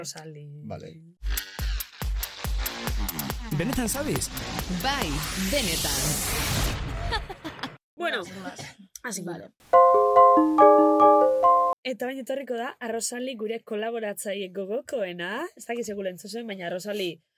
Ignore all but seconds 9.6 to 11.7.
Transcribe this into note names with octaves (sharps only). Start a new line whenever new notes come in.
C5 F5 C6
G#4
C5 F5 C6
D#4
G#4 D5 G#5 D6
D#4
G#4 D5 G#5 D6
C5
F5 C6